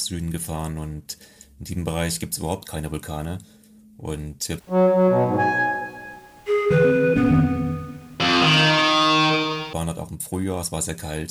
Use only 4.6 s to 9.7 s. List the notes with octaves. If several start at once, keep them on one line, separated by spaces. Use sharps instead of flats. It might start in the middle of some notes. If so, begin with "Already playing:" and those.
F#3
F#3
B2
G#2
G#5
G#4
D3 E3 B4
C4
G1 A#2 B3 C#4
F2 D#3 C4
F2
D#3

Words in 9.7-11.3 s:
waren dort auch im Frühjahr, es war sehr kalt,